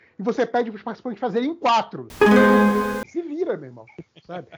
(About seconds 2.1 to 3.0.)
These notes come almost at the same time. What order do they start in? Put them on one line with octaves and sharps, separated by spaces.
G#4 G#3 B3 C5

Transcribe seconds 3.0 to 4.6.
Se vira, meu irmão. Sabe?